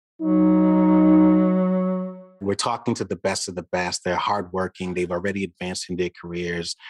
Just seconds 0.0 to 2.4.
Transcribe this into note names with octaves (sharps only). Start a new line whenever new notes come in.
F#3 D#4